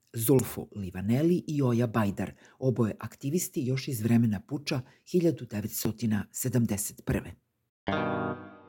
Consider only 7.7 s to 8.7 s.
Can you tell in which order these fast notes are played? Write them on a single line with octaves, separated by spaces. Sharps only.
G2 D#3 B2